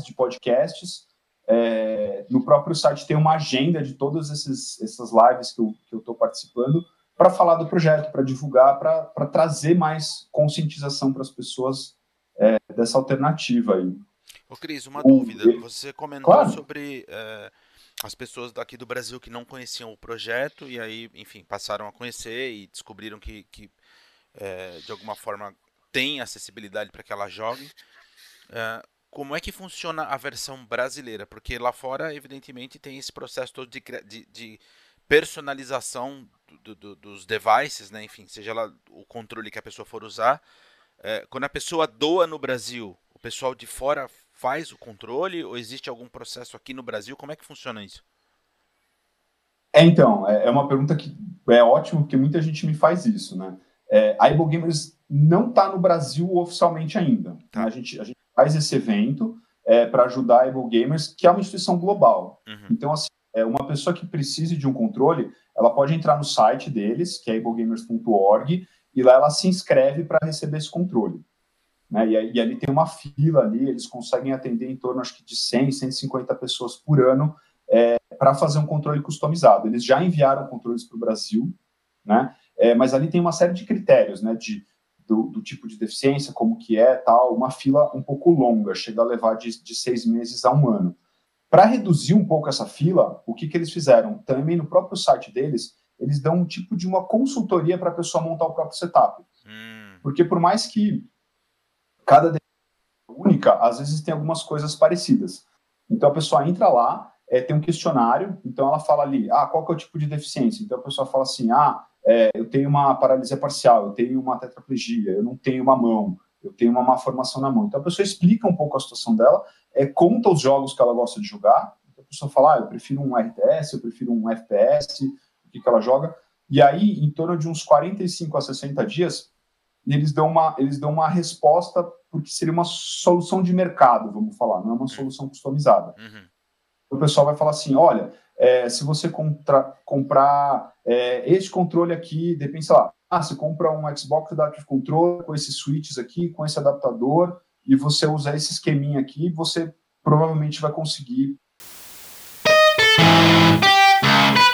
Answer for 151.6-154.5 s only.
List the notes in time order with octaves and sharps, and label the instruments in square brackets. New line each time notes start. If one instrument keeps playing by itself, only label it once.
[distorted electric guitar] D#5
A4
G#2 E3
G4
C#2
B4